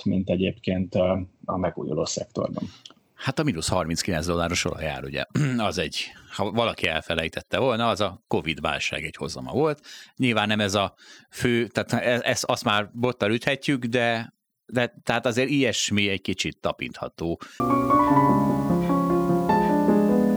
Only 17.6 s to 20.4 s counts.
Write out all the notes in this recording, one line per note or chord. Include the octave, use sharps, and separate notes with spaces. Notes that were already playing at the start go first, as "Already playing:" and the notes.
Already playing: B2 C#4 F4 F5 D6
C#4 C#6
D4 C#6
B5
C#3 A5
B5
G#3
G#3
F3
C#4
F4
F3
G#3 A5
D4
G#3
B3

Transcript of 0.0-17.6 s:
mint egyébként a, a megújuló szektorban. Hát a mínusz 39 dolláros olajár, ugye, az egy, ha valaki elfelejtette volna, az a Covid-válság egy hozama volt. Nyilván nem ez a fő, tehát e, ezt azt már bottal üthetjük, de, de tehát azért ilyesmi egy kicsit tapintható,